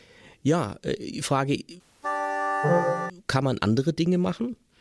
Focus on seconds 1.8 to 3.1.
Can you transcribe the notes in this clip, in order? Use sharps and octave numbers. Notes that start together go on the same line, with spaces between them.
D4 G4 D5
D3
F3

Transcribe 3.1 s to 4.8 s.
kann man andere Dinge machen?